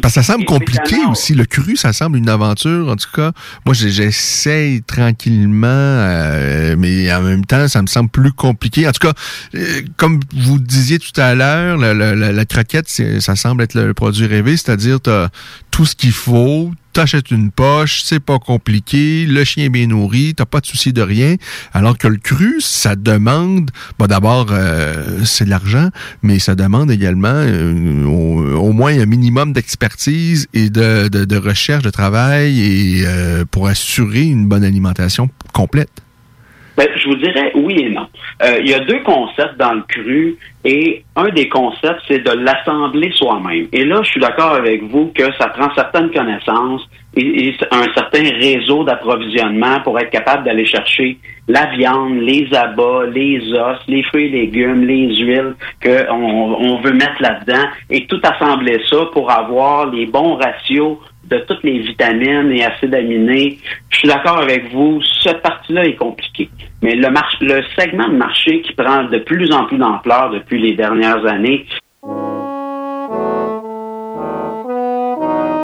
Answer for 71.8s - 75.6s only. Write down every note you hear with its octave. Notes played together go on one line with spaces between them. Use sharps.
G#2 E3 C#4
E2 B2 F#3 A3
A3
E2 D#3 F#3
B3
E2 B2 F#3 D#4